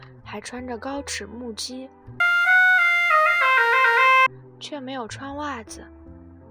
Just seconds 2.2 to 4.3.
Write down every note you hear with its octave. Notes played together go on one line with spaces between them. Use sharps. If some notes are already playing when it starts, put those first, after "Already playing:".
Already playing: F5
F#5
F5
D#5
F5
C5
A#4
C5
A#4
C5